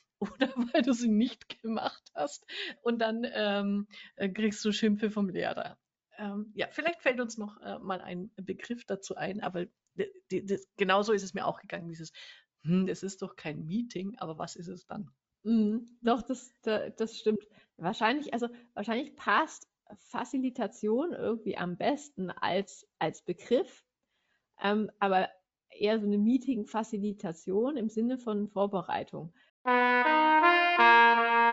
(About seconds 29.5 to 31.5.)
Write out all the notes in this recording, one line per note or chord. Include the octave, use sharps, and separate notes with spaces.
B3
D#4
F4
A#3
A#3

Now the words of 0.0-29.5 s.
oder weil du sie nicht gemacht hast und dann ähm, äh, kriegst du Schimpfe vom Lehrer. Ähm, ja, vielleicht fällt uns noch äh, mal ein Begriff dazu ein, aber genauso ist es mir auch gegangen, dieses, hm, das ist doch kein Meeting, aber was ist es dann? Mm, doch, das, das stimmt. Wahrscheinlich, also wahrscheinlich passt Facilitation irgendwie am besten als, als Begriff, ähm, aber eher so eine Meeting-Facilitation im Sinne von Vorbereitung.